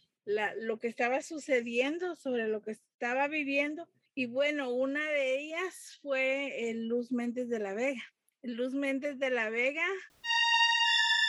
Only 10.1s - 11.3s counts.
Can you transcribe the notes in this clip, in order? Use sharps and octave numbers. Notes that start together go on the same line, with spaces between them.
A#5
A6